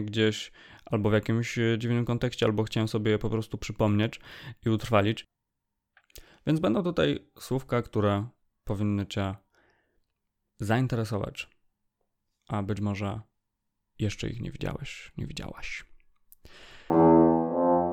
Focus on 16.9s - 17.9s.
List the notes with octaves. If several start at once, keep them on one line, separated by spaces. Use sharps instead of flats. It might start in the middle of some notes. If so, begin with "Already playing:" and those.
Already playing: E2
F2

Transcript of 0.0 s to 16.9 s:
gdzieś albo w jakimś dziwnym kontekście, albo chciałem sobie je po prostu przypomnieć i utrwalić. Więc będą tutaj słówka, które powinny Cię zainteresować, a być może jeszcze ich nie widziałeś, nie widziałaś.